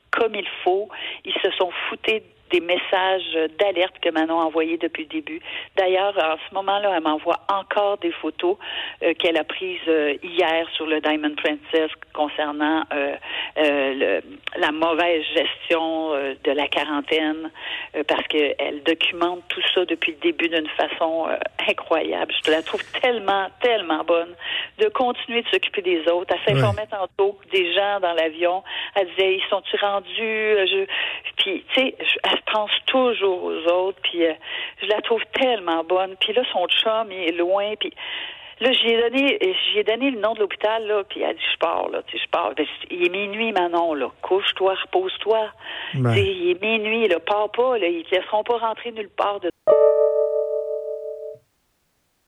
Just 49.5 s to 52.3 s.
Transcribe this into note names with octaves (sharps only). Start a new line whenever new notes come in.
A4 D5 D#5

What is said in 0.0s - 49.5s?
comme il faut. Ils se sont foutés des messages d'alerte que Manon a envoyés depuis le début. D'ailleurs, en ce moment-là, elle m'envoie encore des photos euh, qu'elle a prises euh, hier sur le Diamond Princess concernant euh, le, la mauvaise gestion de la quarantaine, parce qu'elle documente tout ça depuis le début d'une façon incroyable. Je la trouve tellement, tellement bonne de continuer de s'occuper des autres. Elle s'informait tantôt des gens dans l'avion. Elle disait, ils sont-ils rendus? Je... Puis, tu sais, pense toujours aux autres, puis euh, je la trouve tellement bonne. Puis là, son chum, il est loin, puis là, j'ai donné, j'ai donné le nom de l'hôpital, là, puis elle a dit, je pars, là, tu sais, je pars. Ben, il est minuit, Manon, là, couche-toi, repose-toi. Ben. Il est minuit, là, pars pas, là, ils te laisseront pas rentrer nulle part de